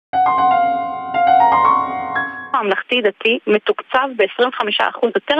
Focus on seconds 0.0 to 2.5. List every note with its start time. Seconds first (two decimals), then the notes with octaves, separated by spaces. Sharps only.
0.13 F#5
0.26 C6
0.38 F#5
0.51 F5
1.14 F5
1.27 F#5
1.40 A#5
1.52 C6
1.65 C#6
2.15 G#6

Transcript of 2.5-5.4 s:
הממלכתי-דתי מתוקצב ב-25% יותר